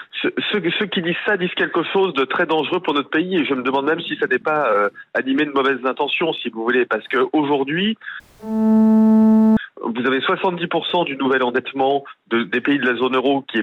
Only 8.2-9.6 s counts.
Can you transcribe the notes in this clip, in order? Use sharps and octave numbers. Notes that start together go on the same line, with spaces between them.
A3